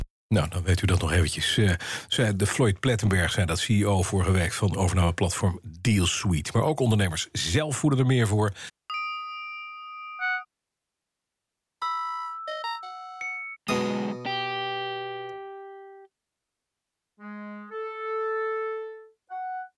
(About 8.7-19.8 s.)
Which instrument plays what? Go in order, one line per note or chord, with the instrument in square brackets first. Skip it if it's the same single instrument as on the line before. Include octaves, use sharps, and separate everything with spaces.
[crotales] D#6 D7
[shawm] F#5
[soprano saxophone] B5 [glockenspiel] E6
[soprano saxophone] D#5
A#5
F#5
[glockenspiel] C#7
[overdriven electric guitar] B1 G#3 [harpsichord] B2 D#6
[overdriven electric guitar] G4
[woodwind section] G#3
A4
F#5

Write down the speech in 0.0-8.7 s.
Nou, dan weet u dat nog eventjes. Uh, zei de Floyd Plettenberg, zei dat CEO vorige week... van overnameplatform DealSuite. Maar ook ondernemers zelf voeden er meer voor...